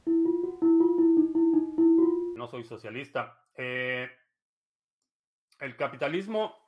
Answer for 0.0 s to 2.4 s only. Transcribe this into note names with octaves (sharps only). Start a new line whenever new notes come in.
E4
F4
F#4
E4
F4
E4
D#4
E4
D#4
E4
F#4
F4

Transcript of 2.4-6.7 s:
no soy socialista. Eh, el capitalismo